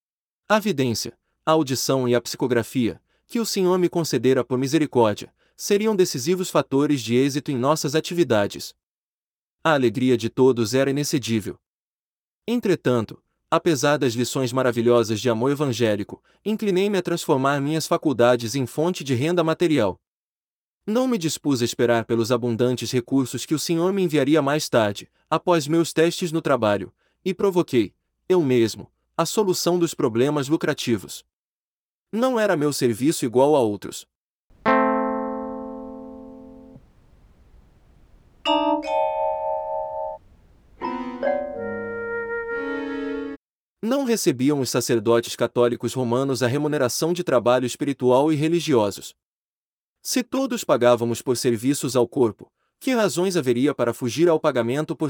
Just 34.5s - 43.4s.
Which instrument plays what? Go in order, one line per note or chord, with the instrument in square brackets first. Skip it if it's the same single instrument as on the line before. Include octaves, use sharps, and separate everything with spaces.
[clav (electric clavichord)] A3 C4
[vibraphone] D4 D#4 D5 E5 A5 A#5
C#5 D#5 G5 A5
[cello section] B3 C4 [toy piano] E4 F4 A#5
[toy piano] C#5 D5 F#5
[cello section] G#2 [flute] A#4
[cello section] C#4 D#4 A4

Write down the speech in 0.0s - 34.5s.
A vidência, a audição e a psicografia, que o Senhor me concedera por misericórdia, seriam decisivos fatores de êxito em nossas atividades, a alegria de todos era inexcedível. Entretanto, apesar das lições maravilhosas de amor evangélico, inclinei-me a transformar minhas faculdades em fonte de renda material. Não me dispus a esperar pelos abundantes recursos que o Senhor me enviaria mais tarde, após meus testes no trabalho, e provoquei, eu mesmo, a solução dos problemas lucrativos. Não era meu serviço igual a outros.